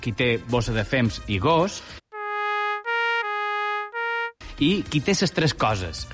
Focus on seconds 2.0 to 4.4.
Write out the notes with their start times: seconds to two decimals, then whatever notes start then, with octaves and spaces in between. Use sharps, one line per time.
2.15 G#4
2.87 A#4
3.23 G#4
3.94 A#4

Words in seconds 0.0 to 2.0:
Qui té bossa de fems i gos,